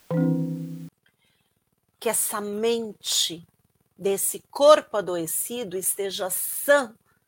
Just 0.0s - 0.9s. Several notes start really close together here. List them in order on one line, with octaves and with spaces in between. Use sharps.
E3 D4 C4 E4 D#3